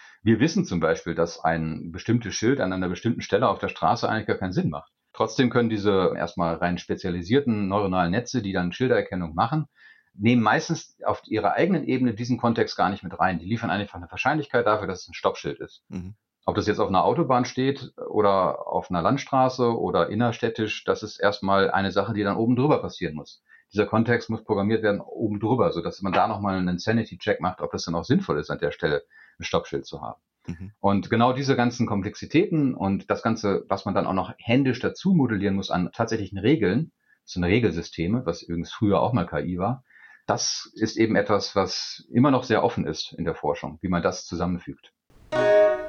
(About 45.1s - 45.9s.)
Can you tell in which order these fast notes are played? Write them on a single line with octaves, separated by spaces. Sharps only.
D#4 F#4 G#3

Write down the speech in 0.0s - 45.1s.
Wir wissen zum Beispiel, dass ein bestimmtes Schild an einer bestimmten Stelle auf der Straße eigentlich gar keinen Sinn macht. Trotzdem können diese erstmal rein spezialisierten neuronalen Netze, die dann Schildererkennung machen, nehmen meistens auf ihrer eigenen Ebene diesen Kontext gar nicht mit rein. Die liefern einfach eine Wahrscheinlichkeit dafür, dass es ein Stoppschild ist. Mhm. Ob das jetzt auf einer Autobahn steht oder auf einer Landstraße oder innerstädtisch, das ist erstmal eine Sache, die dann oben drüber passieren muss dieser Kontext muss programmiert werden oben drüber, so dass man da nochmal einen Sanity-Check macht, ob das dann auch sinnvoll ist, an der Stelle ein Stoppschild zu haben. Mhm. Und genau diese ganzen Komplexitäten und das Ganze, was man dann auch noch händisch dazu modellieren muss an tatsächlichen Regeln, so eine Regelsysteme, was übrigens früher auch mal KI war, das ist eben etwas, was immer noch sehr offen ist in der Forschung, wie man das zusammenfügt.